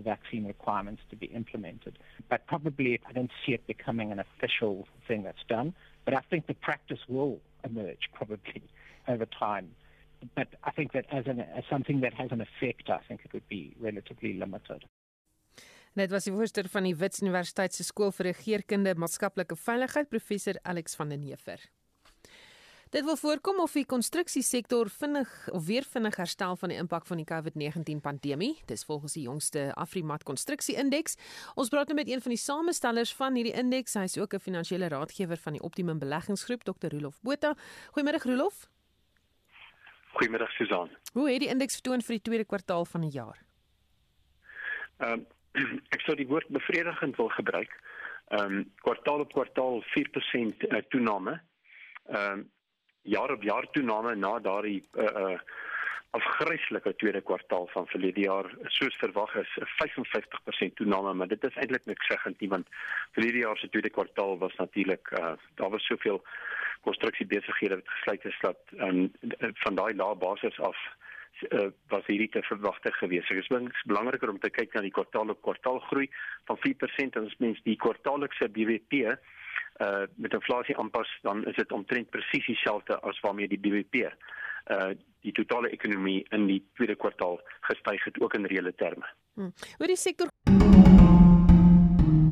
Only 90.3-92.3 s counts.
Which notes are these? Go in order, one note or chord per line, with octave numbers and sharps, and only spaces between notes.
G3
G#3
F#3
F#3
F3
F3
D#3